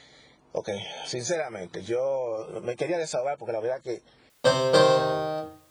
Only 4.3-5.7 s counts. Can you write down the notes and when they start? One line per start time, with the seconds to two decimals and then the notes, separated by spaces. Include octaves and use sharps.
4.45 C3 C5
4.73 D#3 C5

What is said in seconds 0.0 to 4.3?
Ok, sinceramente, yo me quería desahogar porque la verdad que,